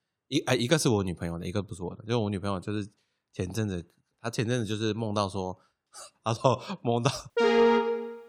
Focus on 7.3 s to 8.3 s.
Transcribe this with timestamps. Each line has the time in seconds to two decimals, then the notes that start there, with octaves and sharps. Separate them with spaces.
7.37 A#4
7.40 A#3
7.43 G#4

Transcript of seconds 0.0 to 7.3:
一哎、一个是我女朋友的，一个不是我的。就是我女朋友，就是前阵子，她前阵子就是梦到说，她说梦到